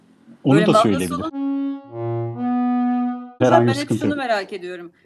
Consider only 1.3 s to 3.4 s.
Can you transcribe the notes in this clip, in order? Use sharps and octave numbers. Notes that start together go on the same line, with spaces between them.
C#4
A#2
B3